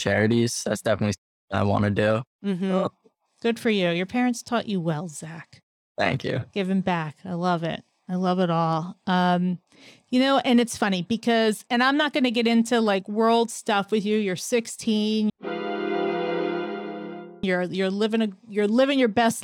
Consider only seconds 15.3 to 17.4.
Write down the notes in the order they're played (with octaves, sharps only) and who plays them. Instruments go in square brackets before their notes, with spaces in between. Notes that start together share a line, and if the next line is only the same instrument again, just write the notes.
[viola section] F3 G#3 D#4 G4 B4 F5